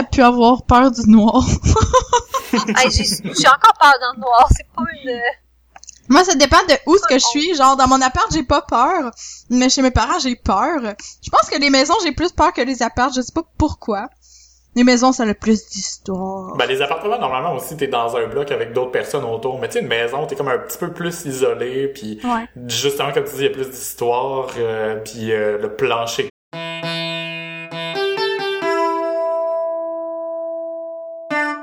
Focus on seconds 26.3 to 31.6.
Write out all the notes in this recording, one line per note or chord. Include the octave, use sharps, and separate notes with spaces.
E3
E3
E3
G4
A4
G4
E4
D4